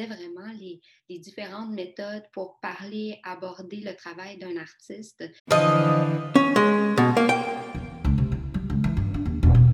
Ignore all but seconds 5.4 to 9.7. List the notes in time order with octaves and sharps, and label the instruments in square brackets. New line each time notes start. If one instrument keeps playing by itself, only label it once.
[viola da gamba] D3 E3 [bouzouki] F3 D#5
[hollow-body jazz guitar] C#4
G#3
B2
A#3
G5
[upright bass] E2
C#2
C3
E4
G3
C#2
E3
G2
D4
D#2
D#1
B2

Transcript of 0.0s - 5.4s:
vraiment les, les, différentes méthodes pour parler, aborder le travail d'un artiste,